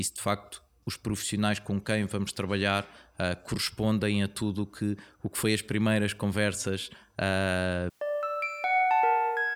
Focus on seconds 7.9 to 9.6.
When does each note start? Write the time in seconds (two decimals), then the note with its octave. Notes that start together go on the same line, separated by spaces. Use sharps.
8.01 D5
8.23 E6
8.42 D7
8.64 F#5
8.91 A5
9.03 A#4
9.37 G#6